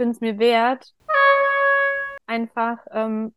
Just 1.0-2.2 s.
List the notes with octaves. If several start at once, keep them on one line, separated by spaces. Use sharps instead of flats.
D#5
C#5
C#5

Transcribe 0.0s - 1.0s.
bin es mir wert,